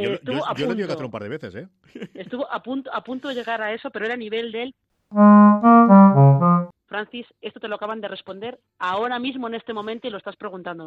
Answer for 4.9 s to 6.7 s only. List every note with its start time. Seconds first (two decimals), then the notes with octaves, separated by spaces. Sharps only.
5.14 G#3
5.64 A#3
5.89 G3
6.13 C#3
6.38 F3